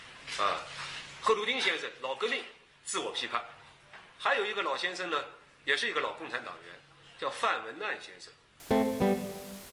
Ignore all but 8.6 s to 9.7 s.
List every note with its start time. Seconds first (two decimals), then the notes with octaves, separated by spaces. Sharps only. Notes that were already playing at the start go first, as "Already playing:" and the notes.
8.71 A3 C4
9.00 G3 B3